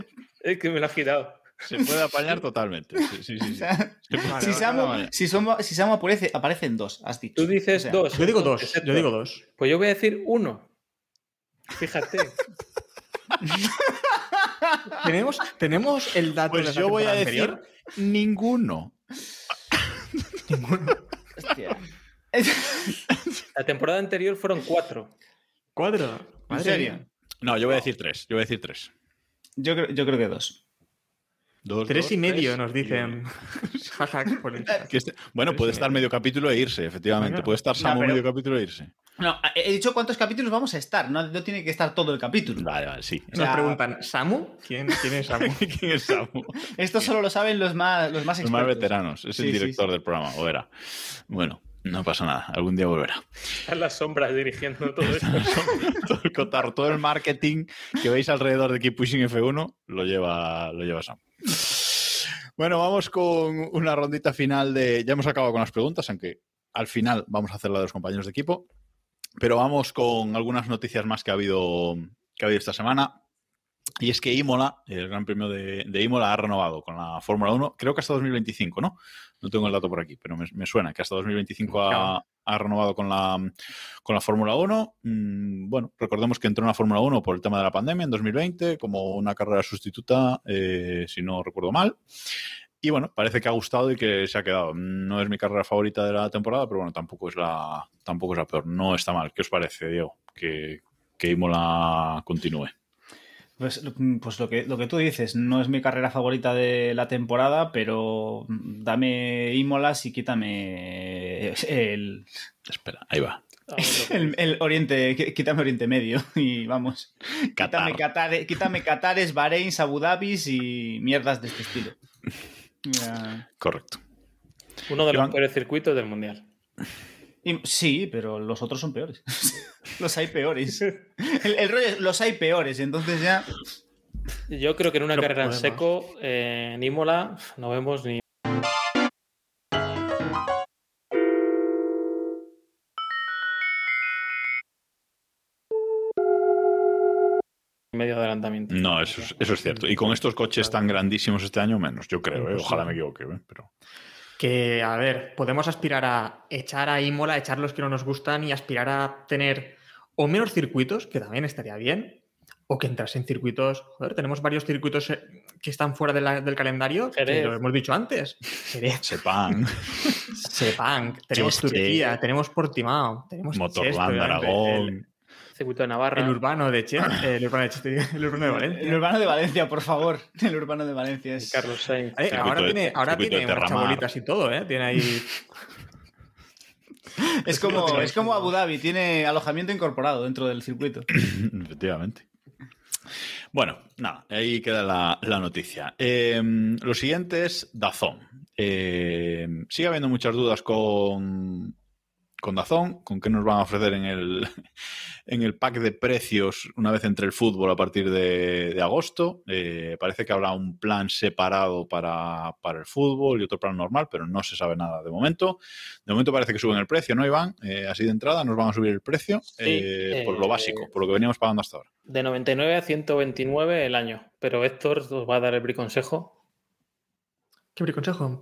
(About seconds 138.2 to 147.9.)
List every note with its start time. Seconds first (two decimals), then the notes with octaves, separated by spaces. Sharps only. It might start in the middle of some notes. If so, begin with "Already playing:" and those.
138.45 A#2 D3 C4
138.63 D5 F5 A5 C6 D#6
138.95 B3 C#4 D4 F4 D5 F5
139.72 G1 G#4 E5 F6 F#7
139.96 E4
140.08 C#5 D#5
140.20 F1 D#3 E3
140.32 G5 B5 C6 D#6
140.48 C#5 F#5 C6
141.11 E4 F4 G4 A4 B4 F5
142.98 E6
143.11 A#6
143.28 F#6
143.43 F#6
143.61 C#7
143.87 C7
144.02 D#7
144.30 D#7
144.44 C#7
145.71 A4
146.17 F#4 G#4 F5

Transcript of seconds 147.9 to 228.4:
medio adelantamiento. No, eso es, eso es cierto. Y con estos coches tan grandísimos este año, menos, yo creo. ¿eh? Ojalá me equivoque. ¿eh? Pero Que, a ver, podemos aspirar a echar a Imola, echar los que no nos gustan y aspirar a tener o menos circuitos, que también estaría bien, o que entras en circuitos. Joder, tenemos varios circuitos eh, que están fuera de la- del calendario, que lo hemos dicho antes. Jerez, sepan, Sepang, tenemos. Turquía, tenemos Portimao, tenemos Motorland, Aragón. Circuito de El, Navarra. el urbano de Cheste, el urbano de Cheste, el urbano de Valencia. El urbano de Valencia, por favor. El urbano de Valencia es. Carlos Sainz. Eh, ahora de- tiene, ahora tiene marchabolitas y todo, ¿eh? Tiene ahí. Es como, es como Abu Dhabi, tiene alojamiento incorporado dentro del circuito. Efectivamente. Bueno, nada, ahí queda la, noticia. Eh, lo siguiente es Dazón. Eh, sigue habiendo muchas dudas con, con Dazón, con qué nos van a ofrecer en el, en el pack de precios una vez entre el fútbol a partir de, de agosto. Eh, parece que habrá un plan separado para, para el fútbol y otro plan normal, pero no se sabe nada de momento. De momento parece que suben el precio, ¿no, Iván? Eh, así de entrada nos van a subir el precio eh, por lo básico, por lo que veníamos pagando hasta ahora. De 99 a 129 el año. Pero Héctor os va a dar el briconsejo. ¿Qué consejo?